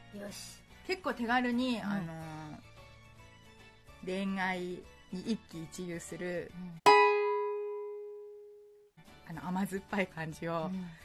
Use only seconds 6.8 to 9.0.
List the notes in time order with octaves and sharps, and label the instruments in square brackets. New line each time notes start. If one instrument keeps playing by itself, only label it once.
[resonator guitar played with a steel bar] G#4 [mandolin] B5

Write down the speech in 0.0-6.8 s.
よし。結構手軽に、ん。あの恋愛に一喜一憂する